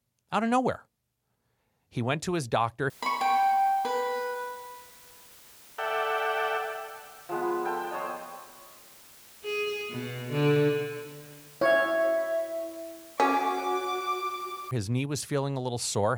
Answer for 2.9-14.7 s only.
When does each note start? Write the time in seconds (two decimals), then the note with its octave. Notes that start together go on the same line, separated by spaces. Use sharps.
3.02 B5 C#6
3.21 G5
3.85 B4
5.78 A4 D5 E5 F#5 G5
7.29 F3 G#3 B3
7.65 A4 G5
7.91 C5 C#5 D#5
9.45 G#4
9.90 B2
10.32 D3
11.61 E4 C#5 E5
13.20 C#4 F#4 D6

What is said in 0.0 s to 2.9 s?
out of nowhere. He went to his doctor.